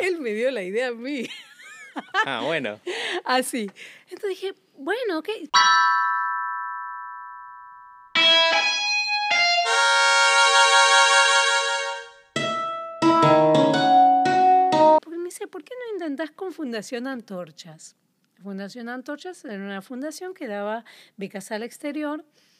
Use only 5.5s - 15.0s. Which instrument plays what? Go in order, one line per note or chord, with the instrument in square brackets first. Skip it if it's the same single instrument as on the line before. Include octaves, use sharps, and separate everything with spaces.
[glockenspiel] B5 C#6 E6 G6 A6 B6
[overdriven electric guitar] E4
G#5
F5
[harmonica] A#4 C#5 G5
[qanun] E5
E4
D#3
C#4
F#5
F#4
D#4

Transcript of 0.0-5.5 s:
Él me dio la idea a mí. Ah, bueno. Así. Entonces dije, bueno, ¿qué?